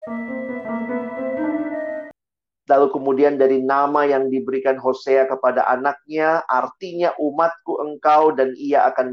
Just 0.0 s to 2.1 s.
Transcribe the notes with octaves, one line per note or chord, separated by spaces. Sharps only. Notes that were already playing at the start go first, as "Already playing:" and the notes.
D#5
A#3 E5
C4
B3
A3
A#3
B3
C4
D#4
D4
D#5